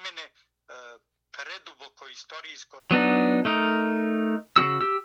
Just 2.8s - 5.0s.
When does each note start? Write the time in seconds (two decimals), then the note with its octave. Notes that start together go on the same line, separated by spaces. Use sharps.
2.91 F#3 B3 D4 D#4
3.45 A3 D#4 A#4
4.56 C#3 C#4 F#4 E6
4.81 G4 E6